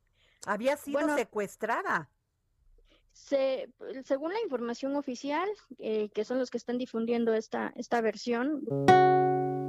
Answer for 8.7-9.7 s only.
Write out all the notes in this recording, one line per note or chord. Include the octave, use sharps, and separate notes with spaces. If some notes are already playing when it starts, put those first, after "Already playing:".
Already playing: C#3
F#4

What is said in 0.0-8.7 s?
Había sido Bueno, secuestrada. Se, según la información oficial, eh, que son los que están difundiendo esta, esta versión,